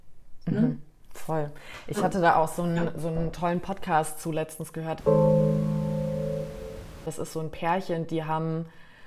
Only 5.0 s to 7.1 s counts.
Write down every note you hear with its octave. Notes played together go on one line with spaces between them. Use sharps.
D#3 G#3 A4 C5 C#5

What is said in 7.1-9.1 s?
Das ist so ein Pärchen, die haben